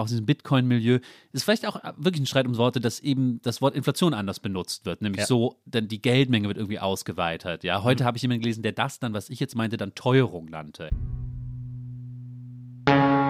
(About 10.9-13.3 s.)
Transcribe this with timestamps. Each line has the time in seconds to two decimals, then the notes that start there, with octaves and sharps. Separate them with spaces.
10.91 B2
12.87 C#3